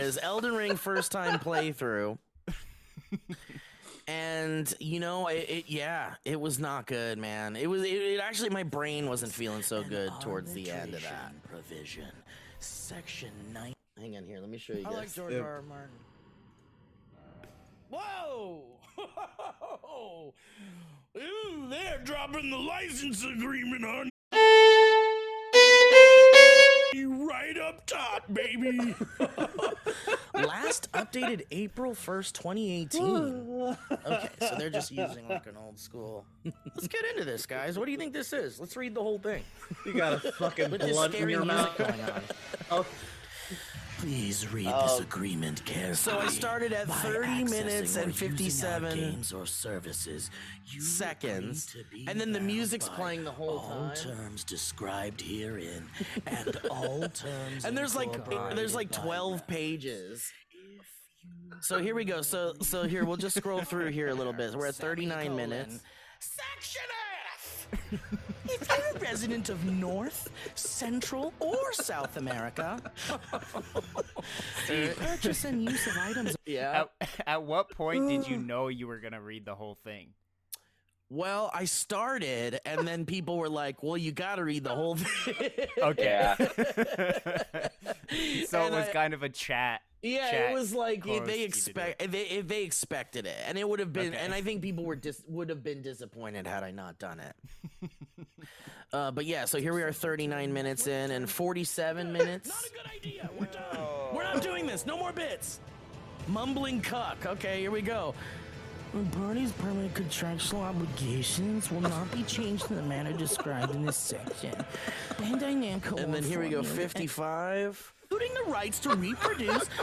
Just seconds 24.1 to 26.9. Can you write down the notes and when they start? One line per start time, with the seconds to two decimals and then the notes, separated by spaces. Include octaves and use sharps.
24.33 A4
25.53 B4
25.93 C5
26.33 C#5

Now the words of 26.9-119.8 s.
you right up top, baby. Last updated April 1st, 2018. Okay, so they're just using like an old school. Let's get into this, guys. What do you think this is? Let's read the whole thing. You got a fucking With blunt in your mouth. going on. Oh, Please read this uh, agreement carefully. So I started at 30 minutes and 57 games or services seconds, and then the music's playing the whole time. All terms described herein and all terms And there's like there's like 12 pages. So here we go. So so here we'll just scroll through here a little bit. We're at 39 minutes. Section F! if resident of North, Central, or South America, the uh, purchase and use of items Yeah. At, at what point did you know you were gonna read the whole thing? Well, I started, and then people were like, "Well, you got to read the whole thing." Okay. So And it was I- kind of a chat. Yeah, chat it was like they you to do expect they they expected it, and it would have been, Okay. and I think people were dis- would have been disappointed had I not done it. uh, but yeah, so here we are, 39 minutes in, and 47 minutes. Not a good idea. We're done. We're not doing this. No more bits. Mumbling cuck. Okay, here we go. The party's permanent contractual obligations will not be changed in the manner described in this section. Bandai Namco And then here we go, will inform 55. Including the rights to reproduce,